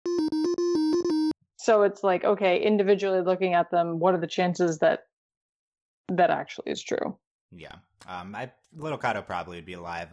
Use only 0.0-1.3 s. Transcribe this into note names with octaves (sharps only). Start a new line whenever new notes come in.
F4
D#4
D#4
F4
F4
D#4
F4
F4
D#4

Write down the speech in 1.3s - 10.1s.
So it's like, okay, individually looking at them, what are the chances that that actually is true? Yeah, um, I little Cato probably would be alive.